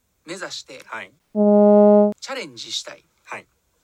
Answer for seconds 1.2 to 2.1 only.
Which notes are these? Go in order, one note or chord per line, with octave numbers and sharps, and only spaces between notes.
G#3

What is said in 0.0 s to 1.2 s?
目指してはい。